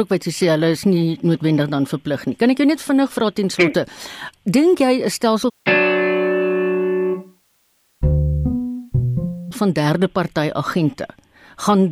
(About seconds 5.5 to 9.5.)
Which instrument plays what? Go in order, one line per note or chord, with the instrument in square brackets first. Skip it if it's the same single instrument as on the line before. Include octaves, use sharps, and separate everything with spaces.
[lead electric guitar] F#3 D4
[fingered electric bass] D2
B3
B2
F3